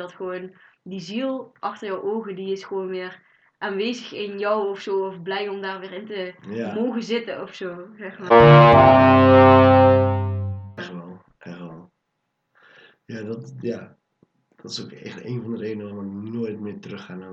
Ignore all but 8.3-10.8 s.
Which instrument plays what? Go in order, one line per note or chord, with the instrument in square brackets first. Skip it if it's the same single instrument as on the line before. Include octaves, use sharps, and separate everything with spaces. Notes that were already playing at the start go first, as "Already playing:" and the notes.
Already playing: [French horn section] A#2
[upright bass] D3
[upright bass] G2 [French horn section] C3